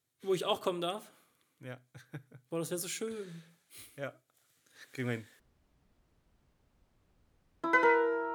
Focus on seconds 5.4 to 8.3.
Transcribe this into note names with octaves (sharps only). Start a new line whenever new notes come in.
E4
B4
A#4